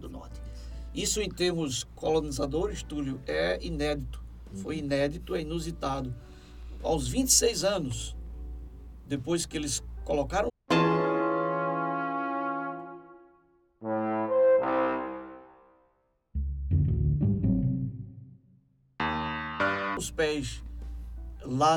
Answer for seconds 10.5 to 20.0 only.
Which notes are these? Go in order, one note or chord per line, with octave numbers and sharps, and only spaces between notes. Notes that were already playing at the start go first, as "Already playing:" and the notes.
E3 C#4 F4 G#4 D#5 A5
A2
C5
C2
C#2
F2 D3
A1 D2
G#2 G3 D4
G#1 A2 F#3 C4
C3
D#2
G2 D5 F6 F#6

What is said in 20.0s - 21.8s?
os pés lá